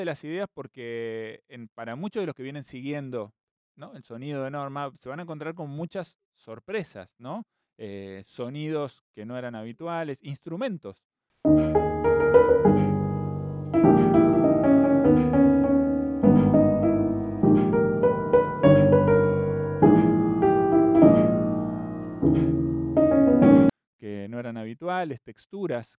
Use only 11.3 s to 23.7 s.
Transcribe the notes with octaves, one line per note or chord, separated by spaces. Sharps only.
D#2 D#3 D#4
G#4
A#4
A#4
B4
B4
G1 G2 D#3 G#4
E4
A#1 G#2 D#3 G4
E4
E4
D#4
C#4
C#4
D#2 D#3 B3
C#4
C#4
G#1 G2 D#3 B3
D#4
E4
A#1 G#2 D#3 G4
A#4
B4
B4
G1 G2 D#3 C#5
B4
A#4
A#1 G#2 E3 G#4
G4
E4
E4
A#1 G#2 D#3 D#4
D#2 C#3 E3
D#4
C#4
B3
A#1 G#2 D#3 C#4